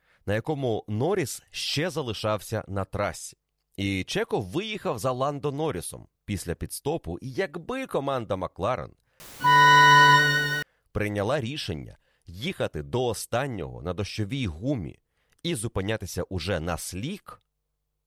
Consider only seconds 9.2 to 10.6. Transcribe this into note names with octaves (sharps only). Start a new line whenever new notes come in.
D3 B5 F#6 A#6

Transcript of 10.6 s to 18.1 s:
прийняла рішення їхати до останнього на дощовій гумі і зупинятися уже на слік,